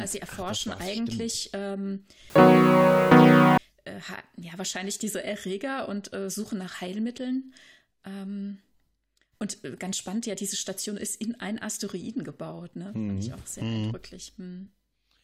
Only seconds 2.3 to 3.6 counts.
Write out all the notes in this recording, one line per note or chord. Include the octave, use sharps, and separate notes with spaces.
D#3 F#3 B3 C#5
D#3 F#3 B3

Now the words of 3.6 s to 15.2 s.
äh, ja wahrscheinlich diese Erreger und äh, suchen nach Heilmitteln. Ähm, und äh, ganz spannend, ja, diese Station ist in einen Asteroiden gebaut. Ne? Fand mhm. ich auch sehr mhm. eindrücklich. Hm.